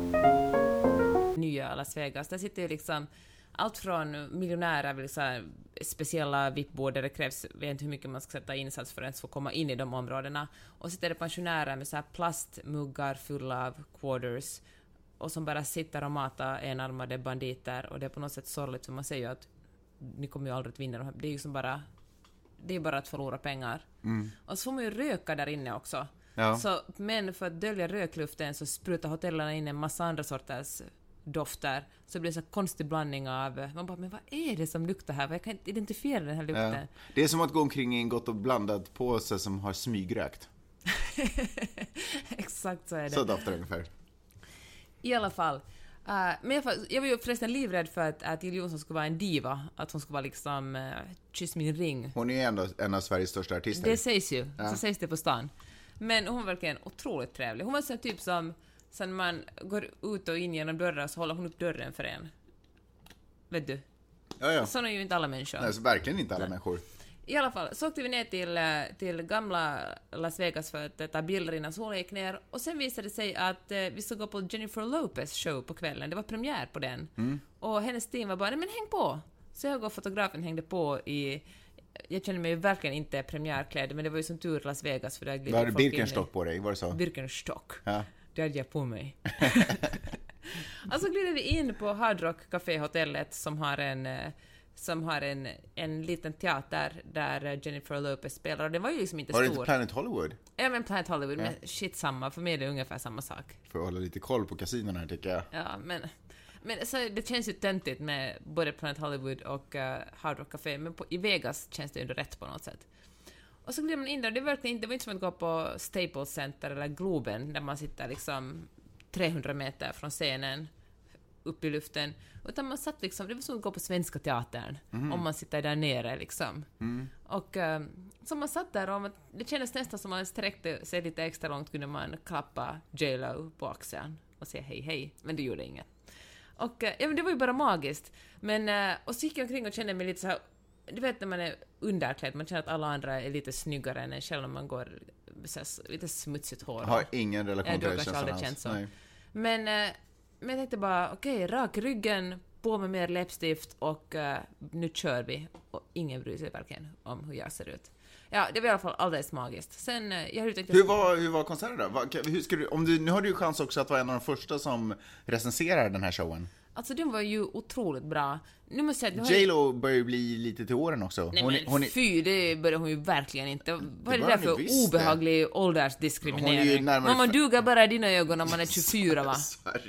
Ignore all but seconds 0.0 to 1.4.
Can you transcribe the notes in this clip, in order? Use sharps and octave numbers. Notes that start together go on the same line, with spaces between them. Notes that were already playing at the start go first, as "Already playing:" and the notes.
Already playing: F2
D#5
C#3 F5
A#3 C#5
F2 C5
A#4
F#4